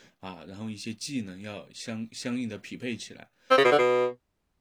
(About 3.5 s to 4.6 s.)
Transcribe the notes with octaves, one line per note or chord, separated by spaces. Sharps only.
C4
C#3
B2
D3
B2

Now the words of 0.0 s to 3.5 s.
啊，然后一些技能要相相应的匹配起来，